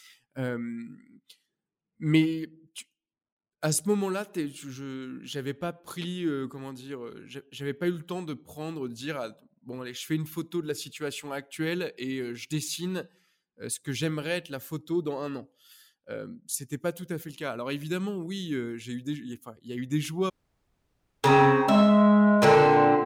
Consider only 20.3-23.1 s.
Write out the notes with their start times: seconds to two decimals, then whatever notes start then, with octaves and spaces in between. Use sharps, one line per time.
21.24 C#3 C4 A#5
21.68 G#3 E5
22.42 A#2 D3 C4